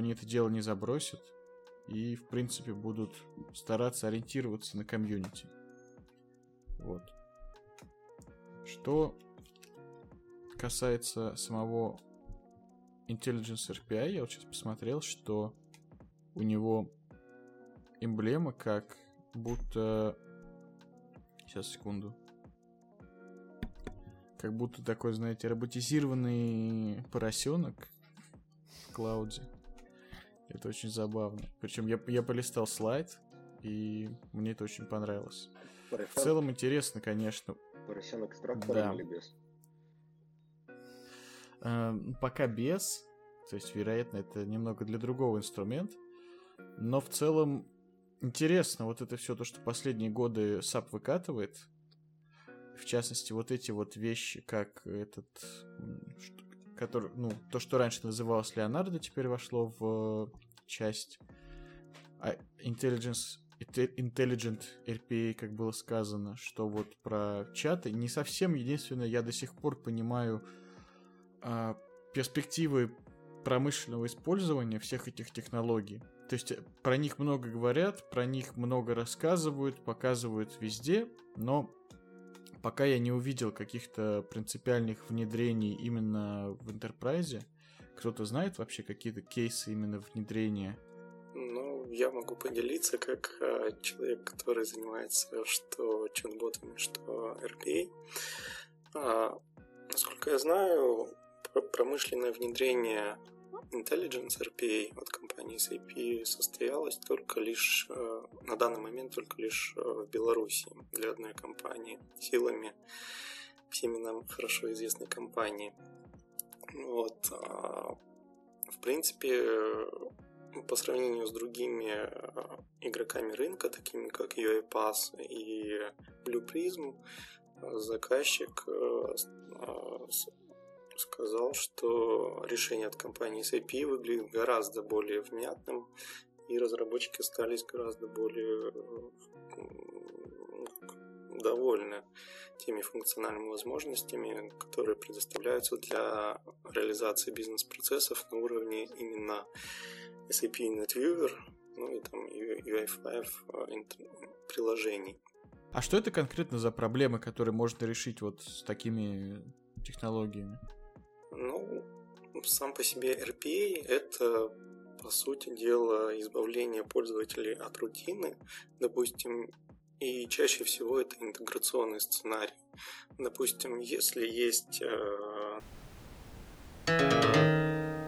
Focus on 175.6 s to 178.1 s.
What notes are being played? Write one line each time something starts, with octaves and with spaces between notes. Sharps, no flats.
E3
C#3
A#2
A2
D#3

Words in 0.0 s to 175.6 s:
они это дело не забросят и, в принципе, будут стараться ориентироваться на комьюнити. Вот. Что касается самого Intelligence RPI, я вот сейчас посмотрел, что у него эмблема как будто... Сейчас, секунду. Как будто такой, знаете, роботизированный поросенок в клауде. Это очень забавно. Причем я, я полистал слайд, и мне это очень понравилось. Поросенок. В целом интересно, конечно. Поросенок с трактором да. или без? Э, пока без. То есть, вероятно, это немного для другого инструмент. Но в целом интересно вот это все то, что последние годы SAP выкатывает. В частности, вот эти вот вещи, как этот... Который, ну, то, что раньше называлось Леонардо, теперь вошло в часть а, Intelligence Intelligent RPA, как было сказано, что вот про чаты не совсем единственное, я до сих пор понимаю а, перспективы промышленного использования всех этих технологий. То есть э, про них много говорят, про них много рассказывают, показывают везде, но пока я не увидел каких-то принципиальных внедрений именно в Enterprise, кто-то знает вообще какие-то кейсы именно внедрения ну, я могу поделиться как э, человек, который занимается что чат-ботами, что RPA. А, насколько я знаю, промышленное внедрение Intelligence RPA от компании SAP состоялось только лишь э, на данный момент только лишь э, в Беларуси для одной компании силами всеми нам хорошо известной компании. Вот. А, в принципе, по сравнению с другими э, игроками рынка, такими как UiPath и Blue Prism, заказчик сказал, что решение от компании SAP выглядит гораздо более внятным, и разработчики остались гораздо более довольны теми функциональными возможностями, которые предоставляются для реализации бизнес-процессов на уровне именно SAP NetViewer, ну и там UI5 а, приложений. А что это конкретно за проблемы, которые можно решить вот с такими технологиями? Ну, сам по себе RPA— это, по сути дела, избавление пользователей от рутины. Допустим, и чаще всего это интеграционный сценарий. Допустим, если есть, э,